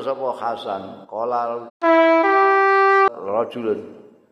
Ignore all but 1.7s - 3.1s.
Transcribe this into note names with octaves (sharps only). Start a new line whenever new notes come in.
E4
G4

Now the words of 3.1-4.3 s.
rajulun.